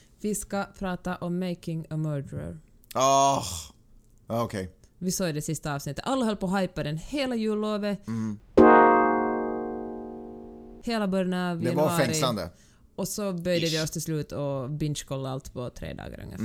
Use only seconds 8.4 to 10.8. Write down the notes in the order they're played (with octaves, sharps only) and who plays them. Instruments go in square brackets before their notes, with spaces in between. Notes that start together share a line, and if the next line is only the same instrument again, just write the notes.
[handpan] A#3 D#4 F#4 G#4 C5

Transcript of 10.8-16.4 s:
hela början av januari. Det var fängslande. Och så böjde Ish. vi oss till slut och binge-kollade allt på tre dagar ungefär.